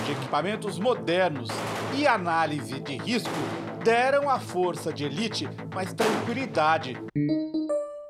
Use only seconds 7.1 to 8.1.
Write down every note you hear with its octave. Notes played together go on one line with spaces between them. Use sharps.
D3
D#4
D#4
D5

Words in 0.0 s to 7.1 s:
de equipamentos modernos e análise de risco deram à força de elite mais tranquilidade